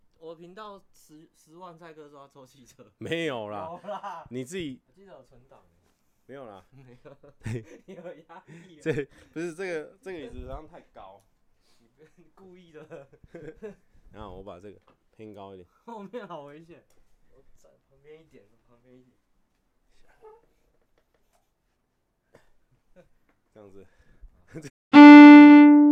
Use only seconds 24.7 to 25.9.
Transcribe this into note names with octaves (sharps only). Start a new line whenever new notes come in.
D4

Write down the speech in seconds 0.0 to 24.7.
我频道十十万蔡哥说要抽汽车，没有啦，有啦，你自己。我记得有存档，没有啦，没有，有压力。这不是这个这个椅子好像太高，你故意的。然后我把这个偏高一点。后面好危险，我站旁边一点，旁边一点。这样子，